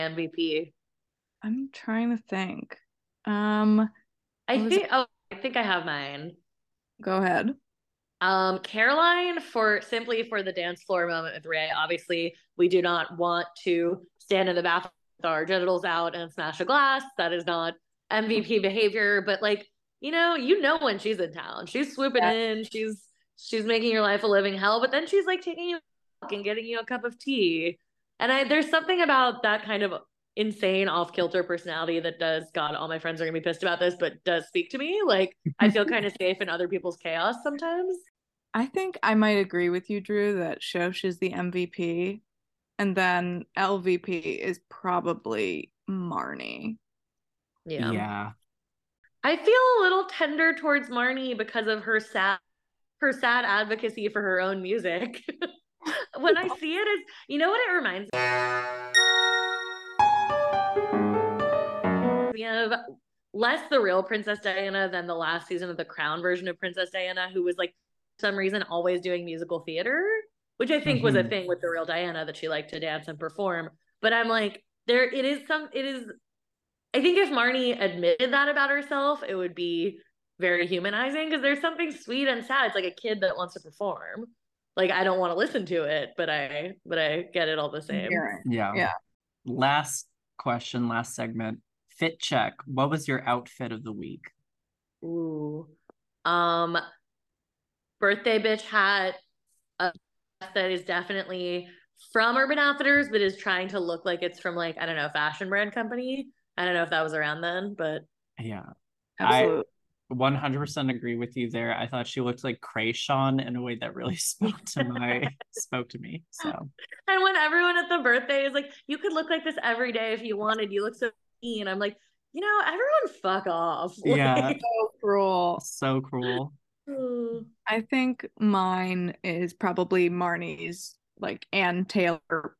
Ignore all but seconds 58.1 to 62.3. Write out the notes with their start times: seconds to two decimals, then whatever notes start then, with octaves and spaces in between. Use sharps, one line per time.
58.13 B2
58.95 F#4 A#4 F6 A#6
59.99 G#5
60.30 D5
60.53 G5
60.76 G#4
60.93 G#2
61.14 A4
61.39 D5
61.53 D#5
61.84 F#2
62.02 B3